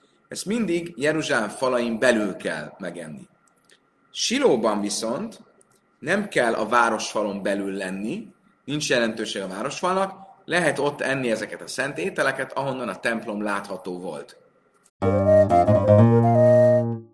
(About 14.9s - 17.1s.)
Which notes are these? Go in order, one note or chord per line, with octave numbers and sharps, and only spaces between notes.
G2 A#4
C5
D5
D#5
F2 F5
G#2 D#5
G2
G#2 C5
A#2
A#4
F5
D#5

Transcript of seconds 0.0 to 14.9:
Ezt mindig Jeruzsálem falain belül kell megenni. Silóban viszont nem kell a városfalon belül lenni, nincs jelentőség a városfalnak, lehet ott enni ezeket a szent ételeket, ahonnan a templom látható volt